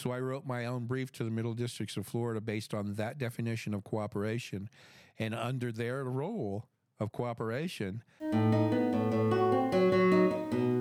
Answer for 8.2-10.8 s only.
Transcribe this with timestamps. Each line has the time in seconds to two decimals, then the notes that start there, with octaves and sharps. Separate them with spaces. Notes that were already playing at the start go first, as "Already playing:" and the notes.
Already playing: D#4
8.32 A2
8.52 D#4
8.72 B3
8.93 A2
9.12 A2
9.31 F#4
9.52 C4
9.72 F#3
9.92 F#3
10.12 D#4
10.31 D#4
10.52 B2